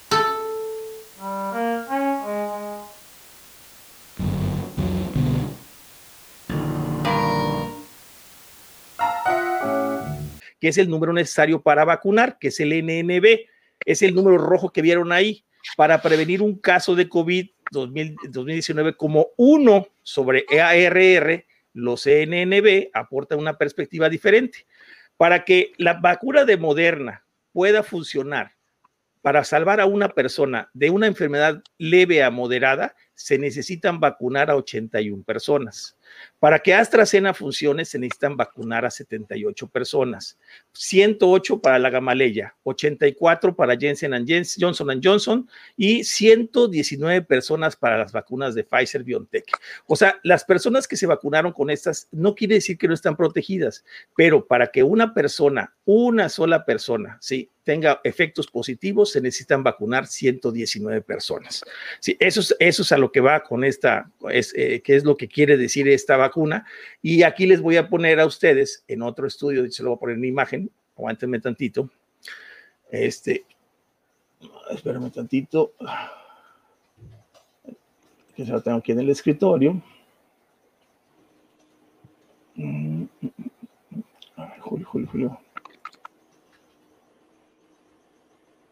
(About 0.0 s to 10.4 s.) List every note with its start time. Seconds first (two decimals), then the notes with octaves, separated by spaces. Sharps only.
0.11 A4
1.18 G3
1.52 A#3
1.89 C#4
2.21 G#3
2.51 G#3
4.19 G1 F#2
4.77 C2 F2 E3 F#3
5.16 C2 B2 D3
6.49 A#1 F#2 D3 D#3
7.05 G2 A#4
8.99 F5 A5 A#5 E6
9.26 F4 D#5 E5 F#5
9.61 A2 C#4 G4
10.00 G#1 D2